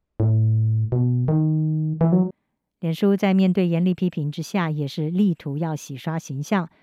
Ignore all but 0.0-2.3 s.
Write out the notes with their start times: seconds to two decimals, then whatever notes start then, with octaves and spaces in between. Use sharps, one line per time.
0.20 A2
0.92 B2
1.28 D#3
2.01 E3
2.12 F#3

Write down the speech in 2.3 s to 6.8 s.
脸书在面对严厉批评之下，也是力图要洗刷形象，